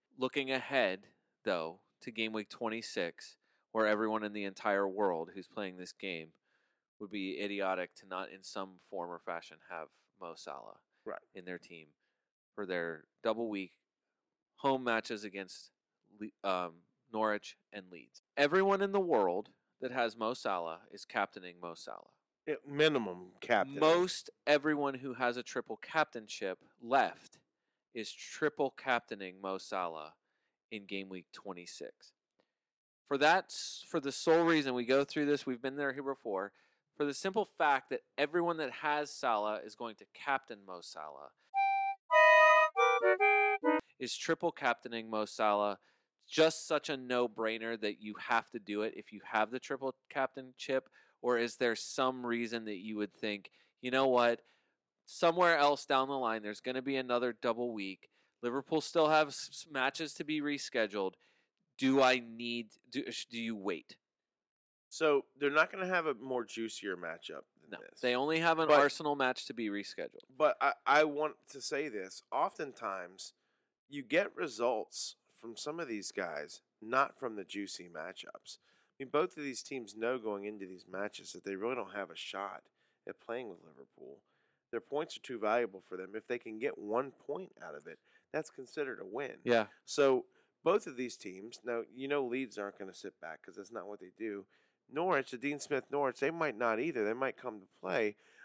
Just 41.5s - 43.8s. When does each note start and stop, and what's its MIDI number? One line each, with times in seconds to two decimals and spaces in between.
41.54 41.90 79
42.11 42.64 75
42.11 42.64 76
42.11 42.64 83
42.11 42.64 87
42.77 42.96 70
42.77 42.96 71
42.77 42.96 79
42.77 42.96 86
43.01 43.12 66
43.01 43.12 70
43.01 43.12 74
43.19 43.55 68
43.19 43.55 79
43.63 43.77 62
43.63 43.77 63
43.63 43.77 71